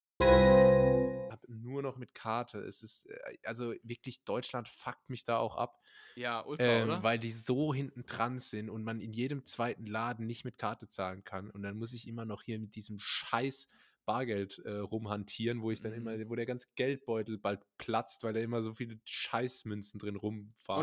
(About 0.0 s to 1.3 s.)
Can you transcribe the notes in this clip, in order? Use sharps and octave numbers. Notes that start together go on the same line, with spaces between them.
C2 C4 F4 B4 G#5 A#6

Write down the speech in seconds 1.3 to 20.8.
habe, nur noch mit Karte. Es ist, äh, also wirklich, Deutschland fuckt mich da auch ab, Ja, ultra, ähm, oder? weil die so hinten dran sind und man in jedem zweiten Laden nicht mit Karte zahlen kann. Und dann muss ich immer noch hier mit diesem scheiß Bargeld äh, rumhantieren, wo ich dann Mhm. immer, wo der ganze Geldbeutel bald platzt, weil da immer so viele Scheißmünzen drin rumfahren.